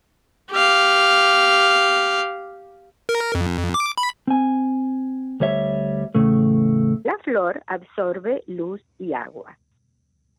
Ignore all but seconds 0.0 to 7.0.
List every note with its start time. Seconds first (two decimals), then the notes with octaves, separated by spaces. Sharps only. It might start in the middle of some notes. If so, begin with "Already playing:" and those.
0.51 G4 F5
3.09 A#4
3.35 F2
3.74 D6
3.98 B5
4.27 C4 G#5
5.40 D2 G3 C#5 E5
6.15 E2 A2 C#3 A3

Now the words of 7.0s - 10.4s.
la flor absorbe luz y agua.